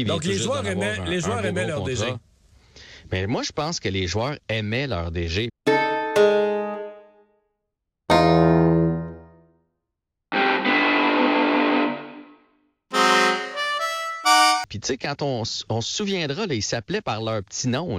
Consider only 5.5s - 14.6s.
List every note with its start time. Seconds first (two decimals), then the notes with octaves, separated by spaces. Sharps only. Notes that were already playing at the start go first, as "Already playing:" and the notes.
5.67 D#4 A4
6.16 G#3
8.10 E2 D#4 F4
10.33 F2 G3
10.66 D3 B3
12.93 F#3 G#3 C4
13.54 D5
13.79 E5
14.26 D#4 F#5 D6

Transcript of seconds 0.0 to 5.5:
Donc les joueurs, aimaient, les joueurs aimaient leur DG. Mais moi, je pense que les joueurs aimaient leur DG.